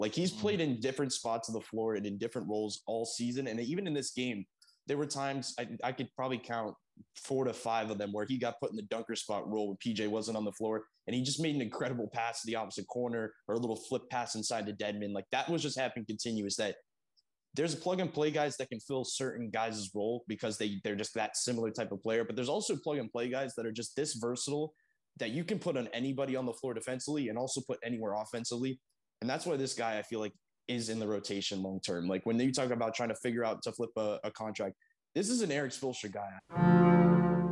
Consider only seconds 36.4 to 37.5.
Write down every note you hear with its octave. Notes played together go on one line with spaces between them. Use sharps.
D2 F3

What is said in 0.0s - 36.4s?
Like he's mm-hmm. played in different spots of the floor and in different roles all season. And even in this game, there were times I, I could probably count four to five of them where he got put in the dunker spot role when PJ wasn't on the floor. And he just made an incredible pass to the opposite corner or a little flip pass inside to Dedmon. Like that was just happening continuous that there's a plug and play guys that can fill certain guys' role because they they're just that similar type of player. But there's also plug and play guys that are just this versatile that you can put on anybody on the floor defensively and also put anywhere offensively. And that's why this guy I feel like is in the rotation long term. Like when you talk about trying to figure out to flip a, a contract, this is an Erik Spoelstra guy.